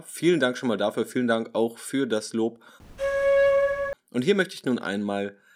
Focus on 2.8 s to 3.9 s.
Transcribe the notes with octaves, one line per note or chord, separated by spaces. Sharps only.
C#5